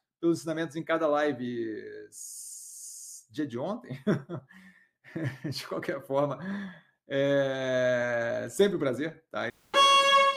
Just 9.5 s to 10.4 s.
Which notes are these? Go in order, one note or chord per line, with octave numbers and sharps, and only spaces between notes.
C#5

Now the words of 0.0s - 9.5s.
pelos ensinamentos em cada live. Dia de ontem? de qualquer forma, é sempre um prazer, tá?